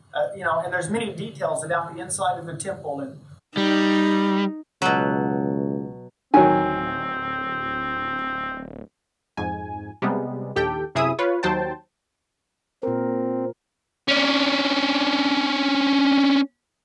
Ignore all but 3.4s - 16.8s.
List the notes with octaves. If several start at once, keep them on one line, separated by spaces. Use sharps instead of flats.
G3 D#4
C#2 B2 F#3
D1 D#3 F#3 C4 G#5
F2 G#2 G#5
C3 G3 G#3 B3
A#1 D#2 G4 A4 G5
F#2 C3 E4 G#4 E5 D#6
F4 B4 C#5
D#2 F#3 C5 G5 A5
A#2 C4 A#4
C#4 D4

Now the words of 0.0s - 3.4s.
Uh, you know, and there's many details about the inside of the temple, and